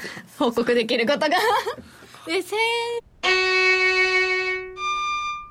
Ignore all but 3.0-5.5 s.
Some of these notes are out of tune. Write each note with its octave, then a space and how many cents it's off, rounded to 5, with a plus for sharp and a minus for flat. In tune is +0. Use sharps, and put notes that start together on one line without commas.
F#4 +10
D6 +30